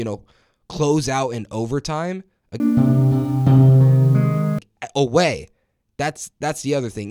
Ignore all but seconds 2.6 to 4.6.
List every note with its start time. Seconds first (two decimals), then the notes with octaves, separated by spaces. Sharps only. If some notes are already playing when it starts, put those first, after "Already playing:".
Already playing: A#3 D4
2.77 C3
3.11 C3
3.46 C3
3.80 D#3
4.15 G#3